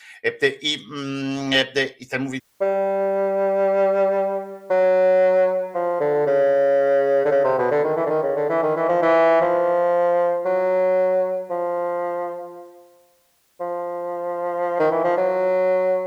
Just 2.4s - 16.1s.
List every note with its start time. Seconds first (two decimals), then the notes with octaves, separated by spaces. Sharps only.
2.61 G3
4.70 F#3
5.75 F3
6.00 D3
6.27 C#3
7.25 D3
7.31 C#3
7.44 C3
7.58 B2
7.71 D3
7.83 D#3
7.97 E3
8.06 D3
8.09 D#3
8.23 C#3
8.36 D3
8.49 E3
8.63 D#3
8.76 E3
8.89 F3
9.02 E3
9.42 F3
10.45 F#3
11.50 F3
13.60 F3
14.79 D#3
14.91 E3
15.04 F3
15.17 F#3